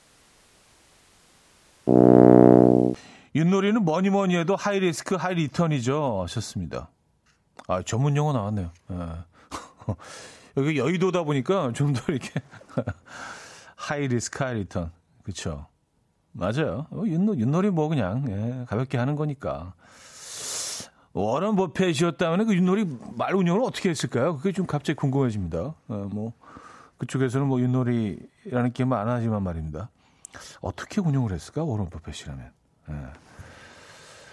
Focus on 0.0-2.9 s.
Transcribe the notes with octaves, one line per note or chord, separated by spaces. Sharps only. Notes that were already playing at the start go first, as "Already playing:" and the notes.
B1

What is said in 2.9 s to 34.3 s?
윷놀이는 뭐니 뭐니 해도 high risk high return이죠. 하셨습니다. 아, 전문 용어 나왔네요. 예. 여기 여의도다 보니까 좀 더 이렇게 high risk high return. 그쵸 맞아요. 어, 윷놀, 윷놀이 뭐 그냥 예, 가볍게 하는 거니까. 워런 버핏이었다면 그 윷놀이 말 운영을 어떻게 했을까요? 그게 좀 갑자기 궁금해집니다. 어, 뭐 그쪽에서는 뭐 윷놀이라는 게임 안 하지만 말입니다. 어떻게 운영을 했을까? 워런 버핏이라면. 예.